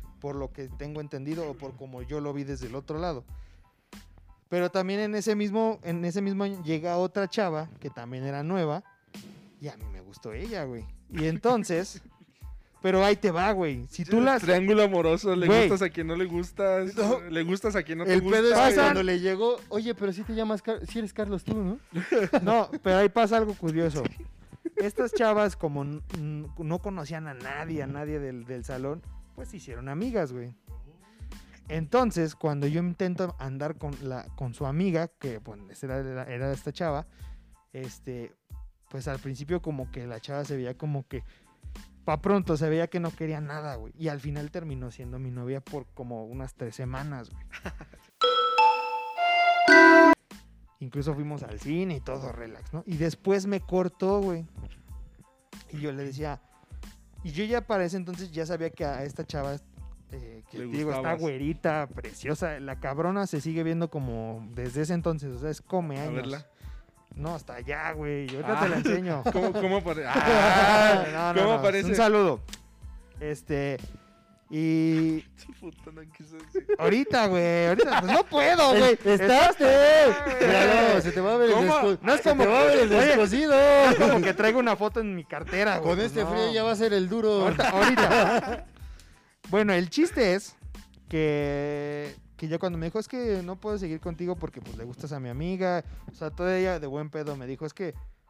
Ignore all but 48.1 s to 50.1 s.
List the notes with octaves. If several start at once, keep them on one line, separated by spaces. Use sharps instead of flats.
B4 E6
A5
F5
D4 E4 F#4 F#6 G6 B6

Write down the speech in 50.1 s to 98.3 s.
Incluso fuimos al cine y todo, relax, ¿no? Y después me cortó, güey. Y yo le decía, y yo ya para ese entonces ya sabía que a esta chava, eh, que te digo, está güerita, preciosa. La cabrona se sigue viendo como desde ese entonces, o sea, es come A años. verla. No, hasta allá, güey. Yo ahorita Ah. te la enseño. ¿Cómo, cómo apare- Ah, Ah, no, no, ¿Cómo no, aparece? Un saludo. Este. Y Puta, no quise decir. ahorita, güey. Ahorita, pues no puedo, güey. ¡Estás! güey. Míralo, se te va a ver el ¿Cómo? desco- No es se como te va a ver el Oye, descosido. Es como que traigo una foto en mi cartera, güey. Con este no. frío ya va a ser el duro. Ahorita, ahorita. bueno, el chiste es que, que ya cuando me dijo, es que no puedo seguir contigo porque pues le gustas a mi amiga. O sea, toda ella de buen pedo me dijo, es que